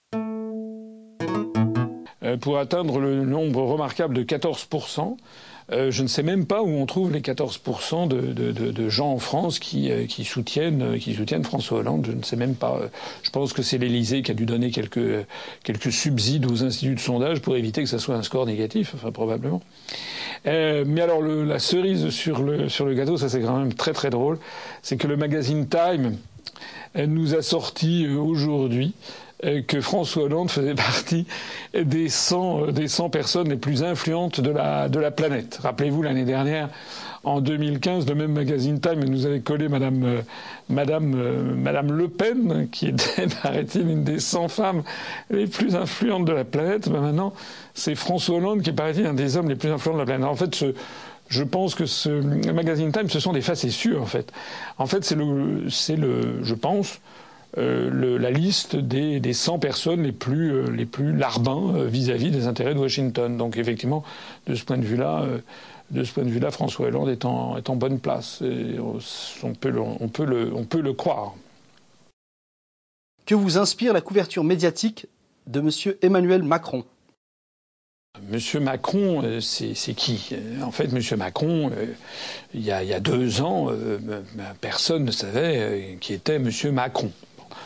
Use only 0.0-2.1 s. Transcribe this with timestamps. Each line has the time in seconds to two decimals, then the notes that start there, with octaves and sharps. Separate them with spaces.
0.13 A3
1.20 E3
1.28 F#3
1.34 G#3
1.55 A2
1.75 B2